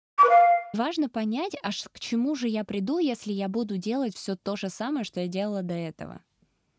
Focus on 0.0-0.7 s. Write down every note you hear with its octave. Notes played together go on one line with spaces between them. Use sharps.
D6
B4
F5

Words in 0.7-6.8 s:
важно понять, аж к чему же я приду, если я буду делать все то же самое, что я делала до этого.